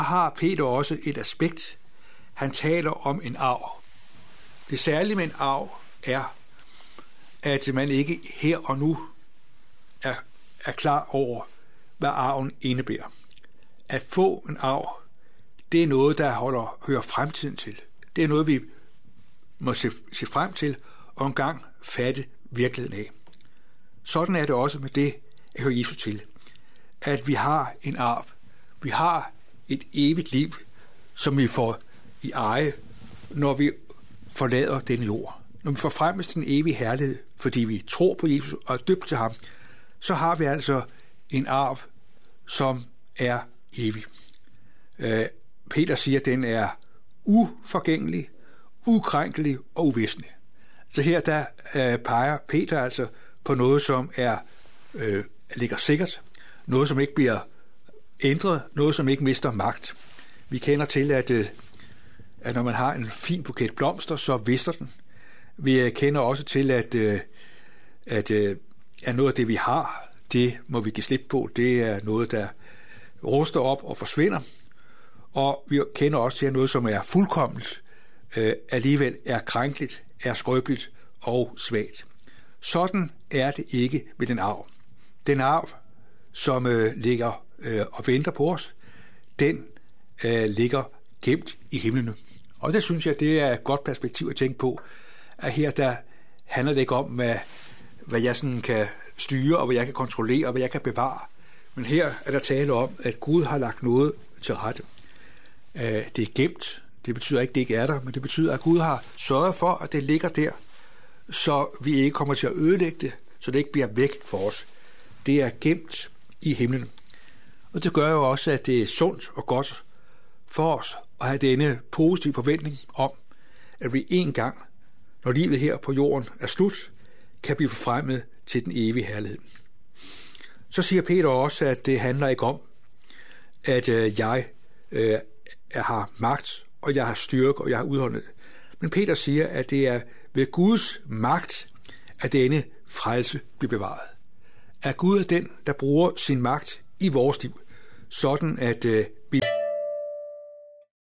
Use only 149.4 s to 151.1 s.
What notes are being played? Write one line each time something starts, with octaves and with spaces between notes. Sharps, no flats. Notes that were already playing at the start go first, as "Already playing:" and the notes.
D5 E5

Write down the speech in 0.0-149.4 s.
har Peter også et aspekt. Han taler om en arv. Det særlige med en arv er, at man ikke her og nu er, er klar over, hvad arven indebærer. At få en arv, det er noget, der holder, hører fremtiden til. Det er noget, vi må se, se frem til og engang fatte virkeligheden af. Sådan er det også med det at høre Jesus til. At vi har en arv. Vi har et evigt liv, som vi får i eje, når vi forlader den jord. Når vi får frem til den evige herlighed, fordi vi tror på Jesus og er døbt til ham, så har vi altså en arv, som er evig. Øh, Peter siger, at den er uforgængelig, ukrænkelig og uvisnelig. Så her der øh, peger Peter altså på noget, som er øh, ligger sikkert, noget, som ikke bliver ændret noget, som ikke mister magt. Vi kender til, at, øh, at når man har en fin buket blomster, så vister den. Vi øh, kender også til, at, øh, at, øh, at noget af det, vi har, det må vi give slip på. Det er noget, der ruster op og forsvinder. Og vi kender også til, at noget, som er fuldkommet, Øh, alligevel er krænkeligt, er skrøbeligt og svagt. Sådan er det ikke med den arv. den arv, som øh, ligger øh, og venter på os, den øh, ligger gemt i himlene. Og det synes jeg, det er et godt perspektiv at tænke på, at her der handler det ikke om, hvad, hvad jeg sådan kan styre, og hvad jeg kan kontrollere, og hvad jeg kan bevare. Men her er der tale om, at Gud har lagt noget til rette. Øh, det er gemt. Det betyder ikke, at det ikke er der, men det betyder, at Gud har sørget for, at det ligger der, så vi ikke kommer til at ødelægge det, så det ikke bliver væk for os. Det er gemt i himlen. Og det gør jo også, at det er sundt og godt for os at have denne positive forventning om, at vi en gang, når livet her på jorden er slut, kan blive forfremmet til den evige herlighed. Så siger Peter også, at det handler ikke om, at øh, jeg øh, har magt, og jeg har styrke, og jeg har udholdet. Men Peter siger, at det er ved Guds magt, at denne frelse bliver bevaret. At Gud er den, der bruger sin magt i vores liv, sådan at øh, vi